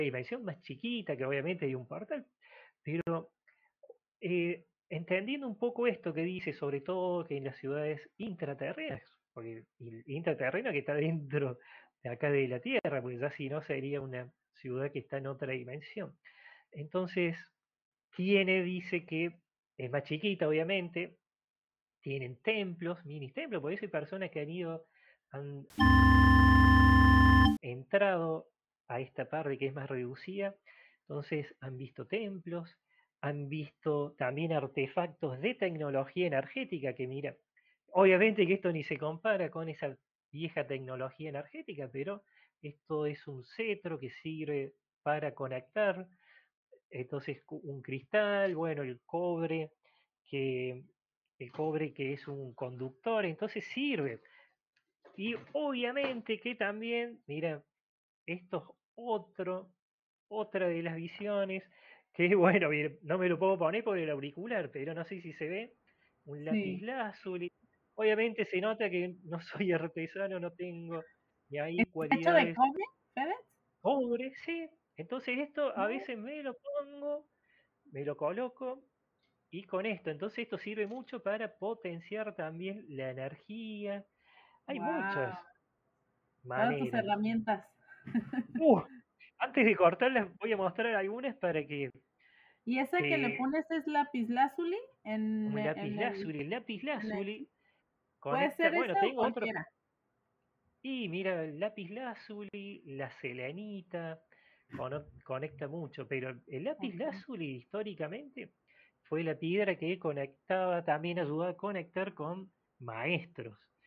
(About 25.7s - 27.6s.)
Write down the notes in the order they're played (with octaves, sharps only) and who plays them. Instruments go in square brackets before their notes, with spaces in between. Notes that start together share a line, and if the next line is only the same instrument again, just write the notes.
[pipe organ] D2 G2 C4 C6 A6